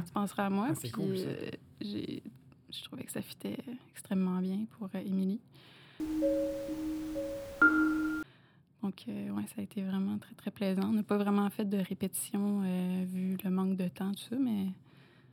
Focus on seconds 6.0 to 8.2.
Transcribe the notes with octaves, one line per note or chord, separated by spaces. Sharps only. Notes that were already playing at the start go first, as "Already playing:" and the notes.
Already playing: D#4
C#5
D#4
C#5
D#4 F6